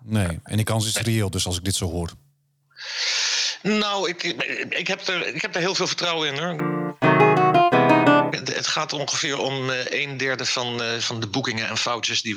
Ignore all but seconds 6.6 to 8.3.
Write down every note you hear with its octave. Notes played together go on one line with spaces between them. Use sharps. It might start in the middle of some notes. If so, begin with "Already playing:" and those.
Already playing: D3 F3 A#3
C3 D#3 F#3 A3
G#4
F#4
F4
C3 E3 G#3 B3
D#4
D4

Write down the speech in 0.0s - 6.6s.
Nee, en die kans is reëel, dus als ik dit zo hoor. Nou, ik, ik, heb er, ik heb er heel veel vertrouwen in. Hoor.